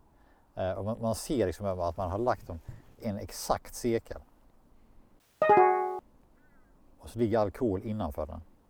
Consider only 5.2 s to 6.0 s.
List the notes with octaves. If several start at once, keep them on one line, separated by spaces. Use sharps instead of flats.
D#5
G#4
F#4